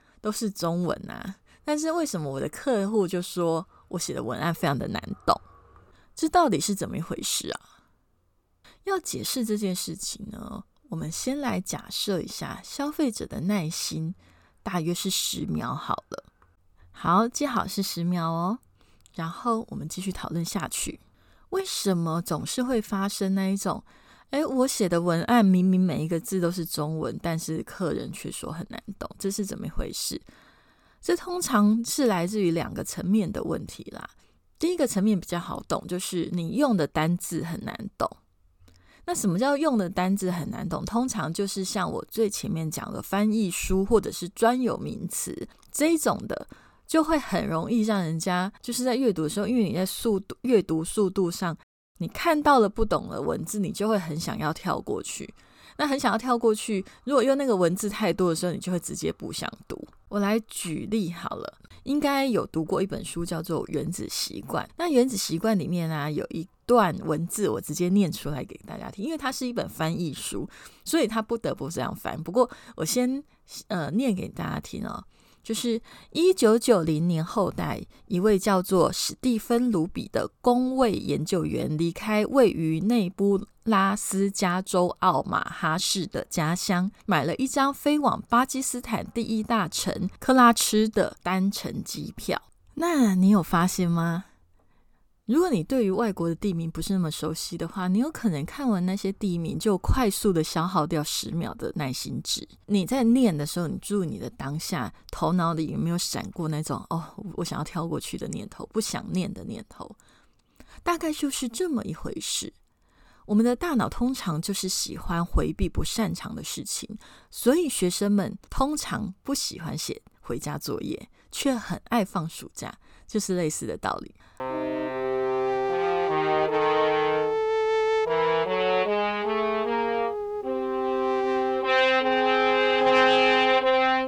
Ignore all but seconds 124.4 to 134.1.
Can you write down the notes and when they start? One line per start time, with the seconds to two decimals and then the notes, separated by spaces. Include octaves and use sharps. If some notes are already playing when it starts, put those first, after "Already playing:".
Already playing: C3
124.50 D#4
124.90 G4
125.69 F3
126.08 D#3
126.48 D#3 A4
128.07 E3 A#4
128.46 F#3 A4
128.86 G#3 G#4
129.25 A3
129.65 A#3
130.43 C4 G4
131.23 C4
131.63 C4
132.02 C4 G#4
132.82 C4
133.61 C4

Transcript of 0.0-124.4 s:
都是中文啊？但是为什么我的客户就说我写的文案非常的难懂？这到底是怎么一回事啊？要解释这件事情呢，我们先来假设一下消费者的耐心大约是十秒好了。好，记好是十秒哦。然后我们继续讨论下去，为什么总是会发生那一种？哎，我写的文案明明每一个字都是中文，但是客人却说很难懂，这是怎么一回事？这通常是来自于两个层面的问题啦。第一个层面比较好懂，就是你用的单字很难懂。那什么叫用的单字很难懂？通常就是像我最前面讲的翻译书或者是专有名词这种的，就会很容易让人家就是在阅读的时候，因为你在速度阅读速度上。你看到了不懂的文字，你就会很想要跳过去。那很想要跳过去，如果用那个文字太多的时候，你就会直接不想读。我来举例好了，应该有读过一本书叫做《原子习惯》。那《原子习惯》里面呢，有一段文字，我直接念出来给大家听，因为它是一本翻译书，所以它不得不这样翻。不过我先呃念给大家听哦。就是一九九零年后代，一位叫做史蒂芬·卢比的工位研究员离开位于内布拉斯加州奥马哈市的家乡，买了一张飞往巴基斯坦第一大城克拉吃的单程机票。那你有发现吗？如果你对于外国的地名不是那么熟悉的话，你有可能看完那些地名就快速的消耗掉十秒的耐心值。你在念的时候，你注意你的当下，头脑里有没有闪过那种“哦，我想要跳过去”的念头，不想念的念头？大概就是这么一回事。我们的大脑通常就是喜欢回避不擅长的事情，所以学生们通常不喜欢写回家作业，却很爱放暑假，就是类似的道理。